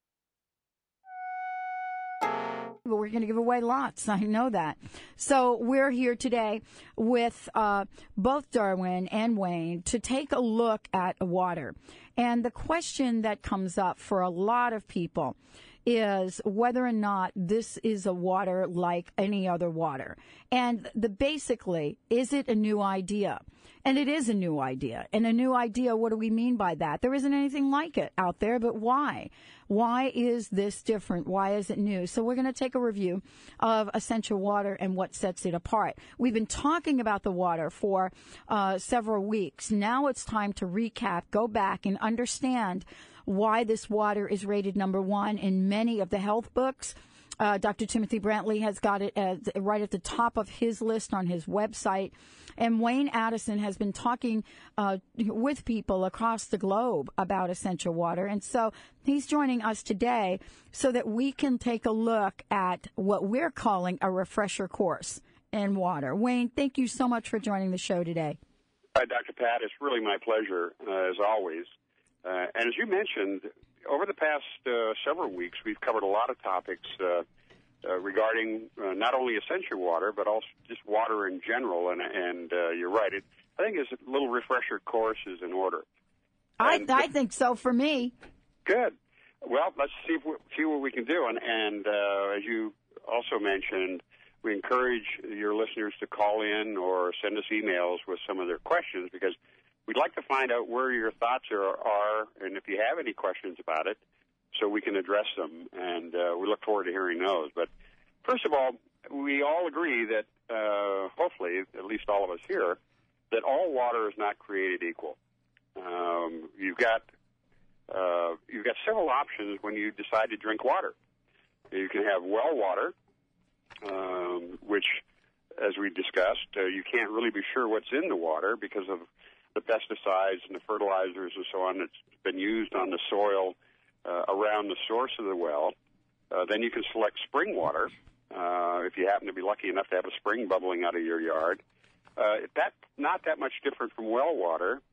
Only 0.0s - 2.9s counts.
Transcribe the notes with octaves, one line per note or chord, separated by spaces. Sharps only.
F#5
C3 F#3 A#3 G#4 A4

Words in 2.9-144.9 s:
but we're going to give away lots. I know that. So we're here today with uh, both Darwin and Wayne to take a look at water. And the question that comes up for a lot of people is whether or not this is a water like any other water. And the basically, is it a new idea? And it is a new idea. And a new idea, what do we mean by that? There isn't anything like it out there, but why? Why is this different? Why is it new? So we're going to take a review of Essentia water and what sets it apart. We've been talking about the water for uh, several weeks. Now it's time to recap, go back and understand why this water is rated number one in many of the health books. Uh, Dr. Timothy Brantley has got it right at the top of his list on his website. And Wayne Addison has been talking uh, with people across the globe about Essentia water. And so he's joining us today so that we can take a look at what we're calling a refresher course in water. Wayne, thank you so much for joining the show today. Hi, Dr. Pat. It's really my pleasure, uh, as always. Uh, and as you mentioned, over the past uh, several weeks, we've covered a lot of topics uh, uh, regarding uh, not only Essentia water, but also just water in general. And, and uh, you're right. It, I think it's a little refresher course is in order. I, And- I think so for me. Good. Well, let's see if we, see what we can do. And, and uh, as you also mentioned, we encourage your listeners to call in or send us emails with some of their questions because we'd like to find out where your thoughts are, are and if you have any questions about it, so we can address them. And uh, we look forward to hearing those. But first of all, we all agree that, uh, hopefully, at least all of us here, that all water is not created equal. Um, you've got uh, you've got several options when you decide to drink water. You can have well water, um, which, as we discussed, uh, you can't really be sure what's in the water because of the pesticides and the fertilizers and so on that's been used on the soil uh, around the source of the well. Uh, then you can select spring water uh, if you happen to be lucky enough to have a spring bubbling out of your yard. Uh, that's not that much different from well water.